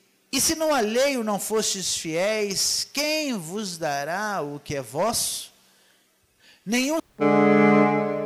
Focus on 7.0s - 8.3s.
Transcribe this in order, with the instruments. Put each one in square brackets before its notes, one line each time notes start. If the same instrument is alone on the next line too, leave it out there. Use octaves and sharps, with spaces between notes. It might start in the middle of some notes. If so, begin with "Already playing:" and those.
[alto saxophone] D3 [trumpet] G#3